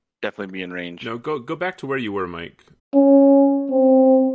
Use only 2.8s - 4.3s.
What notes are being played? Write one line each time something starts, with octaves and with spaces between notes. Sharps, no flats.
C#4
C4